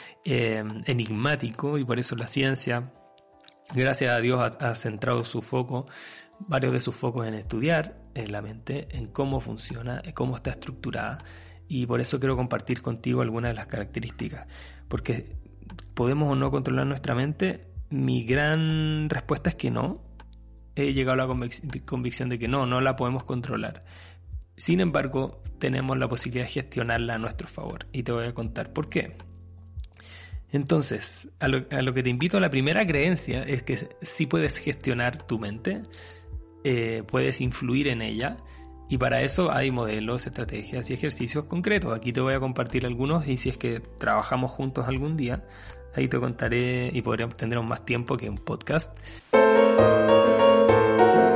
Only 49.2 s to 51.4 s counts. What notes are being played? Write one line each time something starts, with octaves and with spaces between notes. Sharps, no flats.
A3 C4 A4 C5
A#4 C#5
A2 C5 D#5
A#4 C#5
A3 C4
A#4 C#5
A2 A4 C5
F#4 A#4
F3 A3 C4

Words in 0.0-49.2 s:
eh, enigmático y por eso la ciencia, gracias a Dios, ha, centrado su foco, varios de sus focos en estudiar en la mente, en cómo funciona, en cómo está estructurada Y por eso quiero compartir contigo algunas de las características. Porque podemos o no controlar nuestra mente. Mi gran respuesta es que no. He llegado a la convicción de que no, no la podemos controlar. Sin embargo, tenemos la posibilidad de gestionarla a nuestro favor. Y te voy a contar por qué. Entonces, a lo, que te invito la primera creencia es que si puedes gestionar tu mente, eh, puedes influir en ella y para eso hay modelos, estrategias y ejercicios concretos. Aquí te voy a compartir algunos y si es que trabajamos juntos algún día, ahí te contaré y podríamos tener más tiempo que un podcast